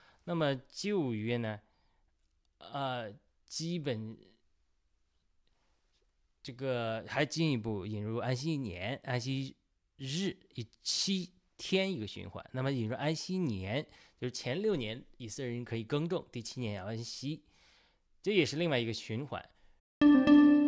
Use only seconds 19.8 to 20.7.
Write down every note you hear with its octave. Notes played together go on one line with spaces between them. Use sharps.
D4
C4
D4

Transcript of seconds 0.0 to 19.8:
那么旧约呢？呃，基本这个还进一步引入安息年、安息日以七天一个循环。那么引入安息年，就是前六年以色列人可以耕种，第七年要安息，这也是另外一个循环。